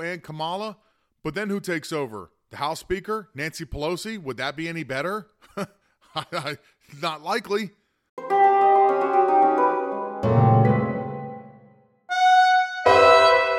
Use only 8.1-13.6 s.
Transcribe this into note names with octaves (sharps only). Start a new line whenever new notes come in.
C5
G4
A5
D#5
C6
C#4
F#4
G4
D#4
C#4
B4
G#3
A#2 F#3 A3 C4 G4 C#5
C#3
F3 G#3 C4 B4 B6
F#5
G4 B4 C5 E5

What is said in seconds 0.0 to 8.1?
and Kamala, but then who takes over? The House Speaker, Nancy Pelosi? Would that be any better? Not likely.